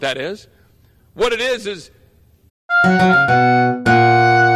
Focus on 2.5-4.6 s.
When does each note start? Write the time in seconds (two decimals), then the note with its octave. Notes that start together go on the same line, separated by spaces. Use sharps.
2.70 F5
2.84 F#3
2.89 F#5
3.00 F#3
3.09 C#3 F5
3.28 B2 F#5
3.86 A#2 F#5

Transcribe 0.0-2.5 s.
that is. What it is is